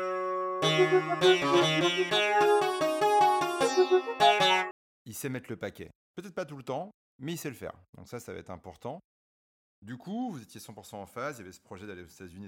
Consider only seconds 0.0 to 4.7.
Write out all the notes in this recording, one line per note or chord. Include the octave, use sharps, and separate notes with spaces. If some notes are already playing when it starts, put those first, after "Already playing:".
Already playing: F#3
D#3 G#4
F#4
F#4
F4
F3 F#4
C#3
F3 F4
D#3
D#4
F3 F4
F#4
G#3 F#4
G#4
F4
F#4
D#4
G#4
F#4
F4
C4 A#4
F#4
F#4
A#4
G#3 F5 G#5
F#3
F#5 A#5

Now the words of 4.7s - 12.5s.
il sait mettre le paquet. Peut-être pas tout le temps, mais il sait le faire. Donc ça, ça va être important. Du coup, vous étiez 100% en phase, il y avait ce projet d'aller aux États-Unis,